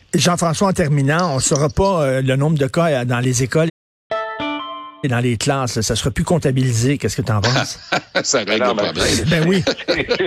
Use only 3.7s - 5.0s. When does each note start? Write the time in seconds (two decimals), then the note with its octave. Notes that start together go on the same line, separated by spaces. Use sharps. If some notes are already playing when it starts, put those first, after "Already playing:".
4.11 A4 E5
4.40 D4 D5
4.59 C6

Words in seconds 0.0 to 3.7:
Jean-François, en terminant, on ne saura pas euh, le nombre de cas dans les écoles